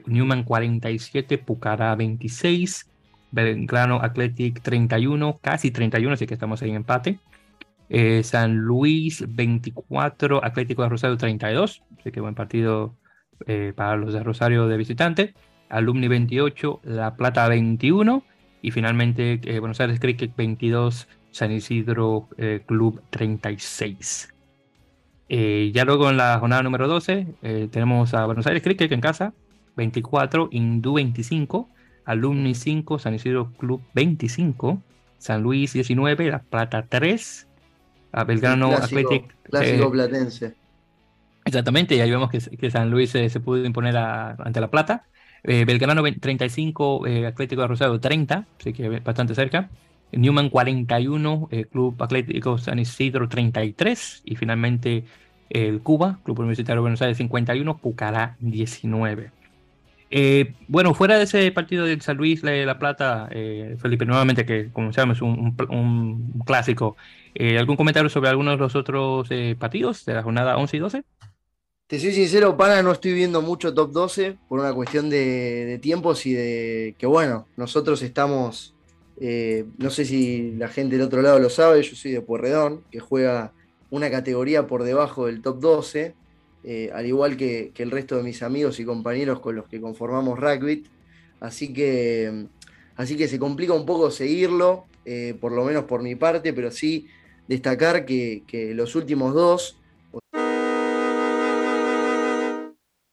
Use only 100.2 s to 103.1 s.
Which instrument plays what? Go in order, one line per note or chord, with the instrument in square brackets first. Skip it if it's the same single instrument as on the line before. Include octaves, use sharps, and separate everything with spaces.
[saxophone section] B3 D#4 G#4 A#4